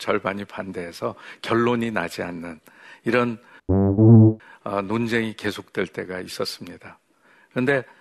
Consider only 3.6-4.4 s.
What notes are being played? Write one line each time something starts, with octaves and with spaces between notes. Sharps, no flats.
F#2
G2
A2
A#2
A2